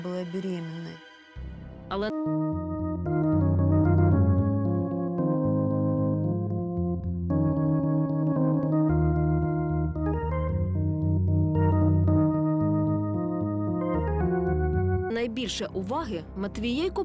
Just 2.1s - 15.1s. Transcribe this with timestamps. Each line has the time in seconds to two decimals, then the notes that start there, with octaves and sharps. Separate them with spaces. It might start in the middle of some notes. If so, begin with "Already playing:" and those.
Already playing: D#4
2.26 D#3
2.53 F2
2.79 F2
3.06 D#3 F4
3.24 D#4
3.32 F#2
3.41 C#4
3.59 D#3 C#4
3.72 D#4
3.85 F#2 F4
3.98 F4
4.12 G#2 C#4
4.38 G#2
4.65 F3
4.91 F3
5.18 D#3 C4
5.44 G#2
5.71 D#3
5.98 G#2
6.24 F3
6.50 F3
6.77 F2
7.04 F2
7.30 D#3 C#4
7.57 D#3
7.83 D#3
8.10 D#3
8.27 C#4
8.36 D#3 C4
8.54 C#4
8.63 D#3
8.72 D#4
8.89 D#2 F4
9.16 D#3
9.42 D#3
9.69 D#2
9.96 D#2 D#4
10.06 G#4
10.13 A#4
10.22 D#2
10.31 C5
10.49 F#2
10.75 D#3
11.02 F#2
11.28 D#3
11.55 F#2 A#4
11.72 D#4
11.81 D#3
12.08 D#3 D#4
12.34 D#3
12.61 G#2
12.87 G#2
13.14 F3
13.41 G#2
13.67 F3
13.81 C5
13.94 D#2 A#4
14.08 G#4
14.20 F3 F#4
14.47 D#2
14.73 F#2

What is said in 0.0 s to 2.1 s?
была беременной. Але